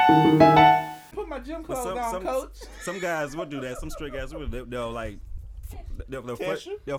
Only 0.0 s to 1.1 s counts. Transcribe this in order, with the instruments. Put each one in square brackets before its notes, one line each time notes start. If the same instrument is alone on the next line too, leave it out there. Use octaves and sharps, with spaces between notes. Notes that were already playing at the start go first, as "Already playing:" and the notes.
Already playing: [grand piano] F#5 A5
D#3
D#3
D#3 E5 G#5
F#5 A5